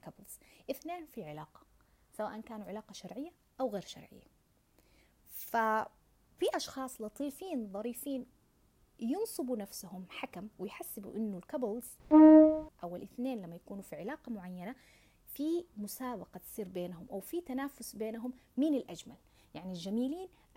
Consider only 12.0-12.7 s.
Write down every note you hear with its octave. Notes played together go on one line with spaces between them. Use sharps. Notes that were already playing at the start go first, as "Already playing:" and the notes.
D#4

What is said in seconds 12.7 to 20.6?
أو الاثنين لما يكونوا في علاقة معينة في مسابقة تصير بينهم أو في تنافس بينهم مين الأجمل. يعني الجميلين